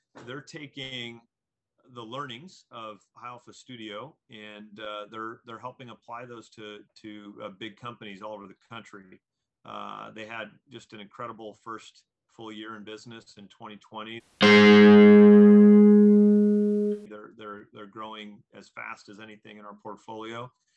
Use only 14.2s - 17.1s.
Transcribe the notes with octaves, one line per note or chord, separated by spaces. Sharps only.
G#3 C5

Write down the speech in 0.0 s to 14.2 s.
they're taking the learnings of High Alpha Studio, and uh, they're they're helping apply those to to uh, big companies all over the country. Uh, they had just an incredible first full year in business in 2020.